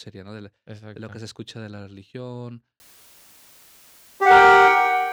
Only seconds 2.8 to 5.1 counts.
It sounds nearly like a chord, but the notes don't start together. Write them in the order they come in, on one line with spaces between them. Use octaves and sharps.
G4 F#5 A#4 G5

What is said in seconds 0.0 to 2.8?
sería, ¿no? De, la- de lo que se escucha de la religión.